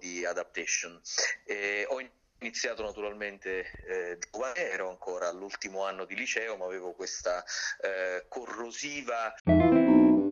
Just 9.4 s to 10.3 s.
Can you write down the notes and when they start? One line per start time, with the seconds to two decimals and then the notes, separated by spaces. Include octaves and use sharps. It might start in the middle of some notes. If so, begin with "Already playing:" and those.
9.47 F2 G#2 E5
9.60 E3 F4
9.72 C4 E4
9.86 B1
10.16 G2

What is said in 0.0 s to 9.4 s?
di adaptation. E ho iniziato naturalmente eh, ero ancora all'ultimo anno di liceo, ma avevo questa, eh, corrosiva,